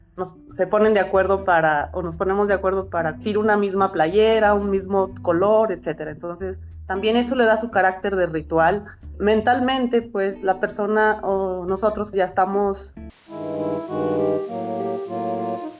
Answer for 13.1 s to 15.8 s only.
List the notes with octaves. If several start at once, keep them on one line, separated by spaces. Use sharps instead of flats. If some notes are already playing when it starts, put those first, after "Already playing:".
G2 D#3 G#3 E4
E4
G2 D#3 G#3 F#4
G4
A2 F#3 A#3
G4
A2 F#3 A#3 F4
F4
D#4